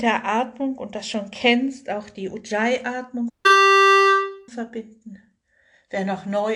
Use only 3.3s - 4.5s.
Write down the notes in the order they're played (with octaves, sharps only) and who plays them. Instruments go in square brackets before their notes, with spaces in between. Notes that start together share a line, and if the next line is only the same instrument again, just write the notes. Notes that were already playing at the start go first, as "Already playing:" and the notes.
[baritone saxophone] G4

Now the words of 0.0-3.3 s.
der Atmung und das schon kennst, auch die Ujjayi-Atmung